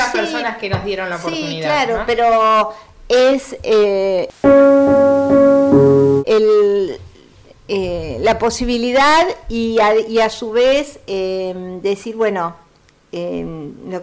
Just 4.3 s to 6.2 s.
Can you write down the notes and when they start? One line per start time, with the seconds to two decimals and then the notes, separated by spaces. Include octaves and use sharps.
4.44 C#4
4.87 C#4
5.30 C#4
5.72 C#3